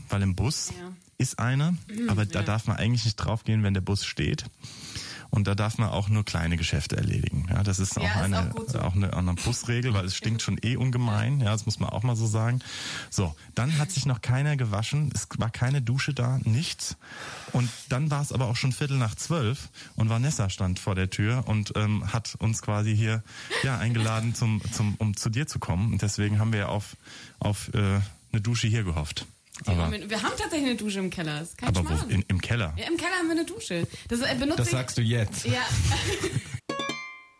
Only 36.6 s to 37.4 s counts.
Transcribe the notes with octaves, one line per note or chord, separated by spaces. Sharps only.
C#5
D6
C6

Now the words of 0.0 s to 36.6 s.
Weil im Bus Ja. ist eine, aber da ja. darf man eigentlich nicht draufgehen, wenn der Bus steht. Und da darf man auch nur kleine Geschäfte erledigen. Ja, das ist auch Ja, ist eine, auch so. auch eine, eine Busregel, weil es stinkt schon eh ungemein. Ja, das muss man auch mal so sagen. So, dann hat sich noch keiner gewaschen. Es war keine Dusche da, nichts. Und dann war es aber auch schon Viertel nach zwölf und Vanessa stand vor der Tür und ähm, hat uns quasi hier ja eingeladen, zum, zum, um zu dir zu kommen. Und deswegen haben wir auf, auf äh, eine Dusche hier gehofft. Wir Aber, haben, wir haben tatsächlich eine Dusche im Keller. Das ist kein aber wo, in, im Keller. ja, im Keller haben wir eine Dusche. Das äh, benutze Das ich- sagst du jetzt. Ja.